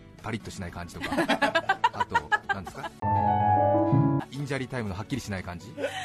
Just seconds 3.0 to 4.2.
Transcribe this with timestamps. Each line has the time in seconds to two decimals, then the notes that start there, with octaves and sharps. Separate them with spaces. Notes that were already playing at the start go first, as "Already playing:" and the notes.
3.02 G#2 A5
3.16 G#5
3.21 G#2
3.27 F#5
3.38 G#2 G#5
3.56 D4
3.74 E4
3.92 C#3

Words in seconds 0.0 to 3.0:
パリッとしない感じとか。あとなんですか？